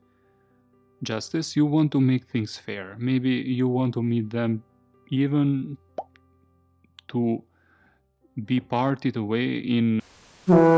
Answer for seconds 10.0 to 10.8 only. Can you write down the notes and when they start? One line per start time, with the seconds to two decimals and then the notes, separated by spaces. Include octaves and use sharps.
10.47 F#3
10.52 E3